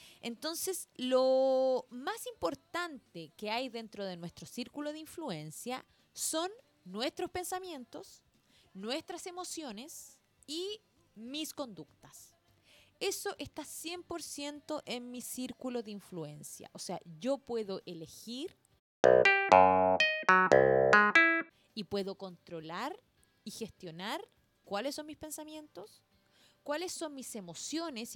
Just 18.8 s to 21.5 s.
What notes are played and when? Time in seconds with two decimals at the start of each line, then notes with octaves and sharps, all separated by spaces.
19.04 B1
19.25 G4
19.52 F#2
20.00 D#5
20.29 F#3
20.52 C2
20.93 G#3
21.15 E4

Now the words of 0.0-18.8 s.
Entonces, lo más importante que hay dentro de nuestro círculo de influencia son nuestros pensamientos, nuestras emociones y mis conductas. Eso está 100% en mi círculo de influencia. O sea, yo puedo elegir